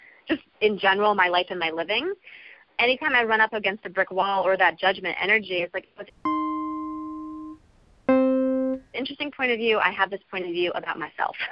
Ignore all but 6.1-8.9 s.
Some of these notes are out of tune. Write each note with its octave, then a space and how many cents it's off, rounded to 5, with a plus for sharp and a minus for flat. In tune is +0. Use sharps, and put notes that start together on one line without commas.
D#4 -5 C6 +0
C4 +0 C5 +0